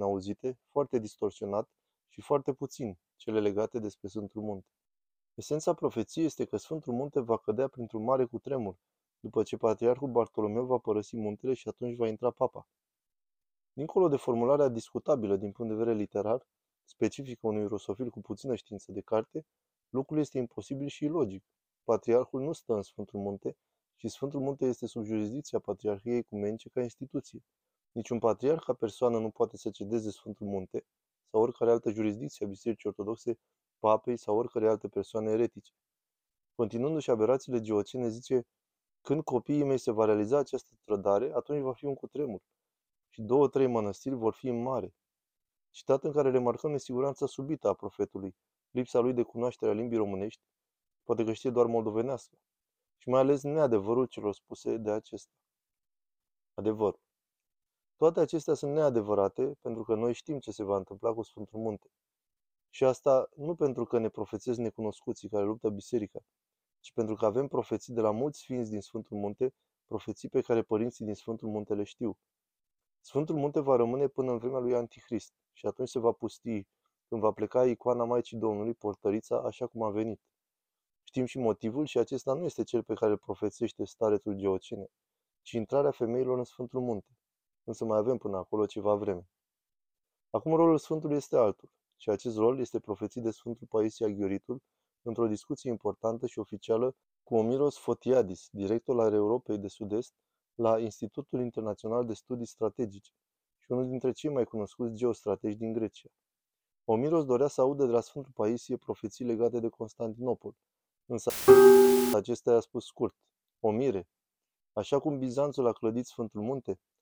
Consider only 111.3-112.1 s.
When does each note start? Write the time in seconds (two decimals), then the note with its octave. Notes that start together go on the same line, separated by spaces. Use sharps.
111.48 B3 F#4 G4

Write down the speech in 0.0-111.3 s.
auzite, foarte distorsionat și foarte puțin, cele legate despre Sfântul Munte. Esența profeției este că Sfântul Munte va cădea printr-un mare cutremur, după ce patriarhul Bartolomeu va părăsi muntele și atunci va intra papa. Dincolo de formularea discutabilă din punct de vedere literar, specifică unui rusofil cu puțină știință de carte, lucrul este imposibil și ilogic. Patriarhul nu stă în Sfântul Munte și Sfântul Munte este sub jurisdicția Patriarhiei Ecumenice ca instituție. Niciun patriarh ca persoană nu poate să cedeze Sfântul Munte sau oricare altă jurisdicție a Bisericii Ortodoxe papei sau oricărei alte persoane eretice. Continuându-și aberațiile geocene, zice, când copiii mei se va realiza această trădare, atunci va fi un cutremur și două, trei mănăstiri vor fi în mare. Citat în care remarcăm nesiguranța subită a profetului, lipsa lui de cunoaștere a limbii românești, poate că știe doar moldovenească, și mai ales neadevărul celor spuse de acesta. Adevărul. Toate acestea sunt neadevărate pentru că noi știm ce se va întâmpla cu Sfântul Munte. Și asta nu pentru că ne profețesc necunoscuții care luptă biserica, ci pentru că avem profeții de la mulți sfinți din Sfântul Munte, profeții pe care părinții din Sfântul Munte le știu. Sfântul Munte va rămâne până în vremea lui Antichrist și atunci se va pustii când va pleca icoana Maicii Domnului, portărița, așa cum a venit. Știm și motivul și acesta nu este cel pe care îl profețește starețul Geocene, ci intrarea femeilor în Sfântul Munte. Însă mai avem până acolo ceva vreme. Acum rolul Sfântului este altul și acest rol este profețit de Sfântul Paisia Ghioritul într-o discuție importantă și oficială cu Omiros Fotiadis, director al Europei de Sud-Est la Institutul Internațional de Studii Strategice și unul dintre cei mai cunoscuți geostrategi din Grecia. Omiros dorea să audă de la Sfântul Paisie profeții legate de Constantinopol, însă